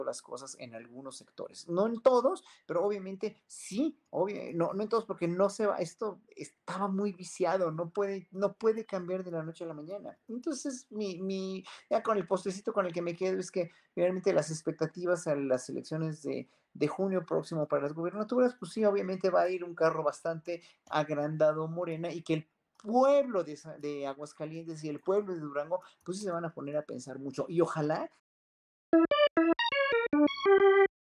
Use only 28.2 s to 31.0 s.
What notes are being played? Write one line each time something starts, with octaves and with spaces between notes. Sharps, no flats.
E4
D5
E4
A#5
C#5
A#4
D4
C#6
G4
G4